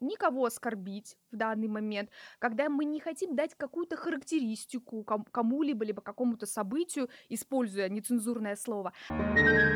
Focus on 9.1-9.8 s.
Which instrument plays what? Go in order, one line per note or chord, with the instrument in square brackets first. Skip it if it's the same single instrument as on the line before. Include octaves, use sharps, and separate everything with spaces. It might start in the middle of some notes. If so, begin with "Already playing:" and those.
Already playing: [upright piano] D#2
G#3
[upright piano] D3 [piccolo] A#6
[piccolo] G6
G#6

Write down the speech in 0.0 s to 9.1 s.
никого оскорбить в данный момент, когда мы не хотим дать какую-то характеристику ком- кому-либо, либо какому-то событию, используя нецензурное слово,